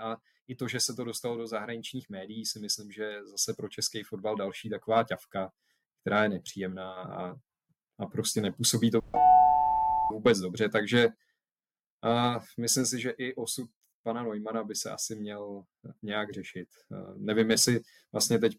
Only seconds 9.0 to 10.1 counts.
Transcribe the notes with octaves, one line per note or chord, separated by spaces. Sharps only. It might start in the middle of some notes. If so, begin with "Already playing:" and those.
F#5 A5